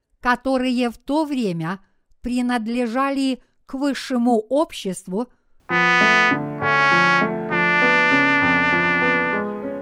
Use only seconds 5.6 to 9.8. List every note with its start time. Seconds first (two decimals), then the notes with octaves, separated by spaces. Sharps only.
5.70 F3 B3
6.01 A3
6.31 D3
6.61 D2 C#4
6.92 F3
7.21 A3
7.51 F3 D4
7.82 B3
8.11 C#3
8.42 F2
8.72 F3
9.02 B3
9.33 G#3
9.62 C#4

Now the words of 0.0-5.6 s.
которые в то время принадлежали к высшему обществу,